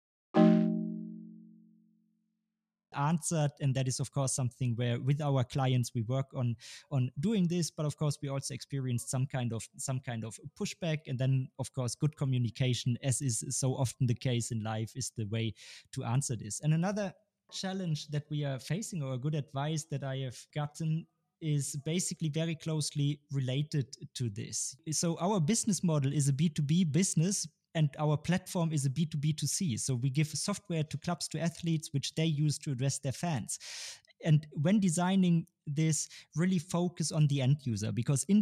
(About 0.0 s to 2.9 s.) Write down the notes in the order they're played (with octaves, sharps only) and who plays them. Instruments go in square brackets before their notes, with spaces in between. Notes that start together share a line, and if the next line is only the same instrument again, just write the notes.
[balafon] F3 A3 D#4 F#4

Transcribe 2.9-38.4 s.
answered. And that is of course something where with our clients we work on on doing this. But of course we also experience some kind of some kind of pushback. And then of course good communication as is so often the case in life is the way to answer this. And another challenge that we are facing or a good advice that i have gotten is basically very closely related to this. So, our business model is a B2B business, and our platform is a B2B2C. So, we give software to clubs, to athletes, which they use to address their fans. And when designing this really focus on the end user because in